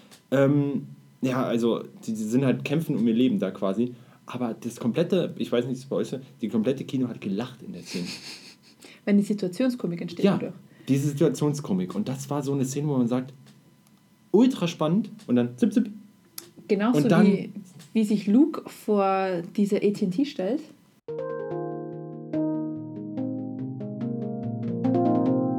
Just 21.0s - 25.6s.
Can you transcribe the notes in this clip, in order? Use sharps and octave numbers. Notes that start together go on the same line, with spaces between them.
D#3 A#4
C5
A#3 A#4
G#4
D#3 F4
A#3
D#3
A#3
D#3 D#4
A#3
A#2
G#3
A#2 C4
G#3
C3
G#3
C3 A#3
G#3
A#2
F3 A#3
A#2 C4
F4
F3 A#3 D#4
C4
C3 C4